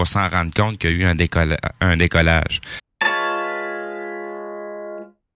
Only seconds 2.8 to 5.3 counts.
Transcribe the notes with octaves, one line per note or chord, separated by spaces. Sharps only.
G#3 F4 B4 C#5 A5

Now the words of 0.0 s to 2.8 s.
s'en rendre compte qu'il y a eu un, décolla- un décollage.